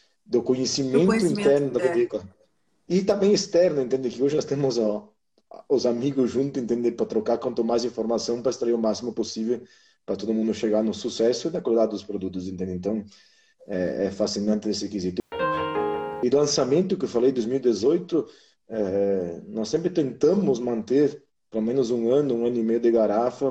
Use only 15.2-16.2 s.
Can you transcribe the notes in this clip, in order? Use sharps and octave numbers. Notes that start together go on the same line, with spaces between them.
A#4
D#3 C5
A#4
A#3 G#4
A#4